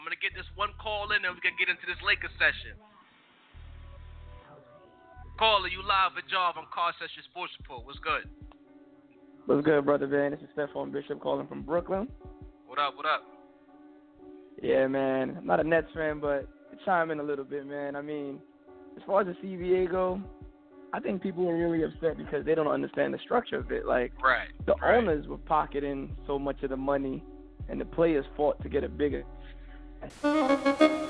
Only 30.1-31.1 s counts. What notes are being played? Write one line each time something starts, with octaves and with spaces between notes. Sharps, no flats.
D4
D#4
C4
C#4
C#4
D#4